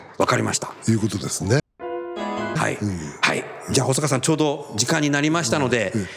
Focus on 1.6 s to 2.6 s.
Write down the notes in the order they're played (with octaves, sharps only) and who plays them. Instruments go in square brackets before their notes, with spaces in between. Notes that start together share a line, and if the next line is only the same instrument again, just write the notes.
[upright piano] F4 B4 F5
[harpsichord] G#3 B3 D4 [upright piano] E4 [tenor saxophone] G#4
[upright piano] A#2 E5 F#6 [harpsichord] E4 C6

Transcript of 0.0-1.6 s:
わかりました。いうことですね。